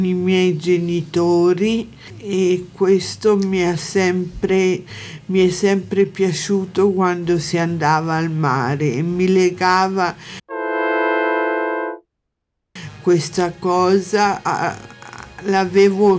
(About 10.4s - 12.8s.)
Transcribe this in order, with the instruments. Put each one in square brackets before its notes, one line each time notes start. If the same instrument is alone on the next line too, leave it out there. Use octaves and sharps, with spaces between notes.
[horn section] E4 F4 A4 B4 C5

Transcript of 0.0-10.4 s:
i miei genitori e questo mi ha sempre mi è sempre piaciuto quando si andava al mare e mi legava